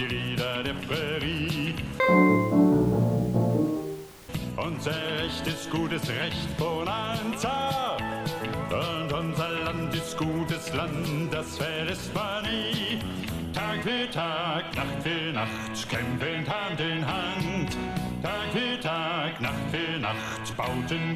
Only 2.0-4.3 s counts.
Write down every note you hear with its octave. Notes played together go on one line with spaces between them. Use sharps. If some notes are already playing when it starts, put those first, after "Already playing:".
Already playing: C5
F#3 A3 D4
A2
F#3 A3 D4
B1
A#2 F3 A3
B1
A#2 F3 A3
D#3
G4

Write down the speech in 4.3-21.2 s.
Unser Recht ist gutes Recht, Bonanza. Und unser Land ist gutes Land, das verlässt man nie. Tag für Tag, Nacht für Nacht, kämpfend Hand in Hand. Tag für Tag, Nacht für Nacht, bauten